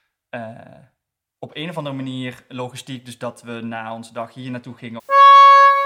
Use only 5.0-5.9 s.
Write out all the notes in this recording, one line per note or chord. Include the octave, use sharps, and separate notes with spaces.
C#5